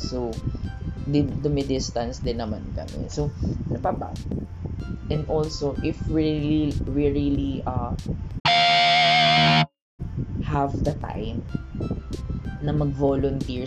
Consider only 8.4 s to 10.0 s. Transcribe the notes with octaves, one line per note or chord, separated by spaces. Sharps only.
D#2 F5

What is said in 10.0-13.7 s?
have the time na mag-volunteer.